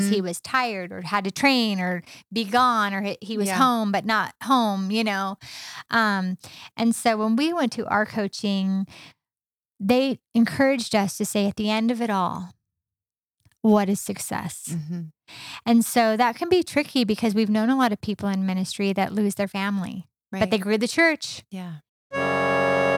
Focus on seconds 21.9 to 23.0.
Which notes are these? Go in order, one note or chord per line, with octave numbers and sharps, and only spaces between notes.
F#2 C#3 G3 C#5